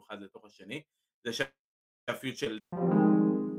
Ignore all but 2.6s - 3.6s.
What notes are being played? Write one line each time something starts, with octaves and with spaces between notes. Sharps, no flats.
D#3 F3 G3 G#3 C4